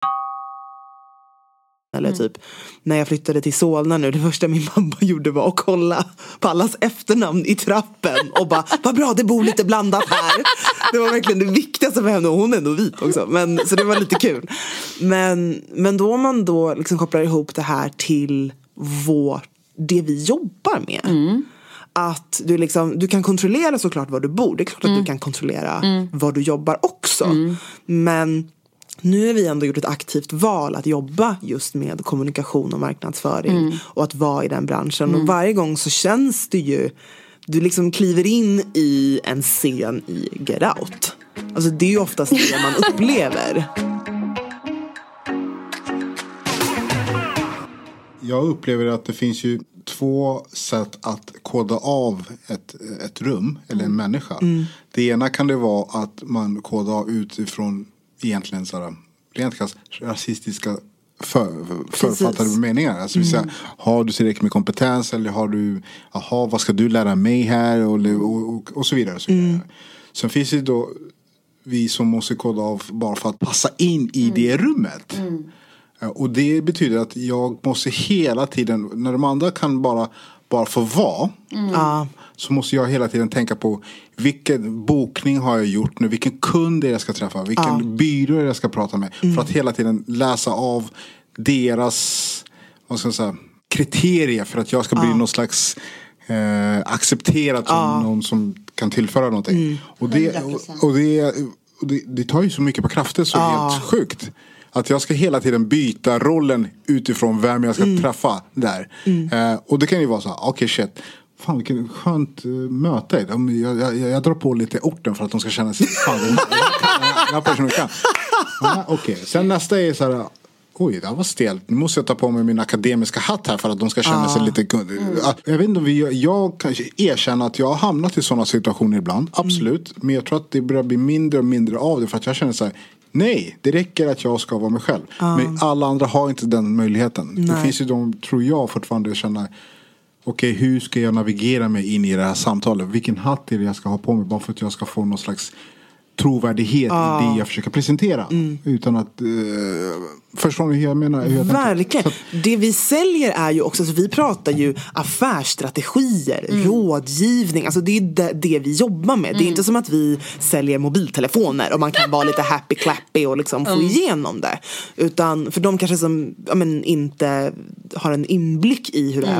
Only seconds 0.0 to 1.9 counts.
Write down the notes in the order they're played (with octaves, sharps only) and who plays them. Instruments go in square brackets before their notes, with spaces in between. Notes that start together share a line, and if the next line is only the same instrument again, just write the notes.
[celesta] G5 C#6 D#6